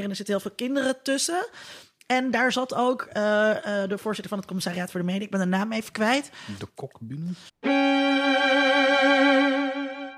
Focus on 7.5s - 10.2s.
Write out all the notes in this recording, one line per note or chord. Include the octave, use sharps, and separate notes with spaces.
C#4 G5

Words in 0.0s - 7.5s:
En er zitten heel veel kinderen tussen. En daar zat ook eh, eh, de voorzitter van het commissariaat voor de media. Ik ben de naam even kwijt. De kokbune.